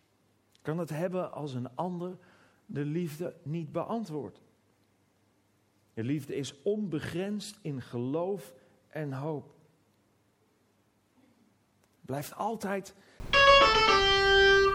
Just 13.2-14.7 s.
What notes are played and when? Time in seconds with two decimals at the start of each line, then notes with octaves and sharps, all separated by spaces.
13.34 C#5
13.47 C#5
13.62 A4
13.75 A4
13.89 G4